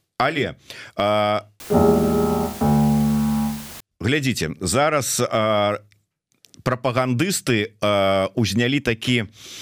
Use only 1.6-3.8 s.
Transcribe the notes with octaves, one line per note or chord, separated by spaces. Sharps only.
A#1 E2 G3 G#3
D2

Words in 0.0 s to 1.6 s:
Але э,